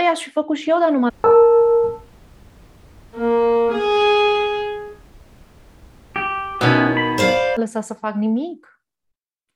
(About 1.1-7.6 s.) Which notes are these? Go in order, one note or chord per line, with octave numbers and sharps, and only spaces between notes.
A#4 A5 E6
A#3
G#4
G4
B2 D#3 B3 C#4 E4
B5
C5 D5 F5